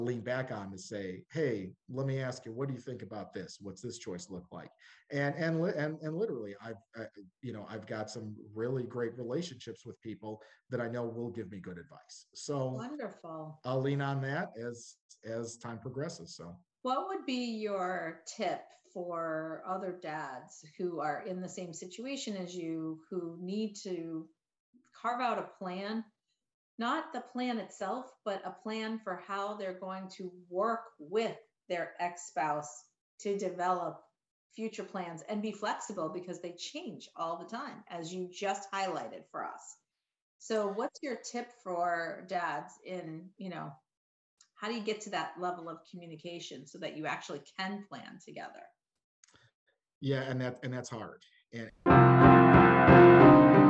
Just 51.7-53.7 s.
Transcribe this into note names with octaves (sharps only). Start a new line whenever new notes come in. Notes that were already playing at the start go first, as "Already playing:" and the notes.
C2 C3 F3 C4 F4
C2 C3 F3 C4 F4
C2 C3 F3 C4 F4
C2 C3 F3 C4 F4
D3 G3 C4 D#4
D3 G3